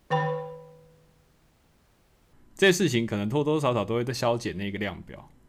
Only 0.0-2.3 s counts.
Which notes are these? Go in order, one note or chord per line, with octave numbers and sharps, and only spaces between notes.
D#3 B4 G5 B5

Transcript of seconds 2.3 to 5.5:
这些事情可能多多少少都会在消减那个量表。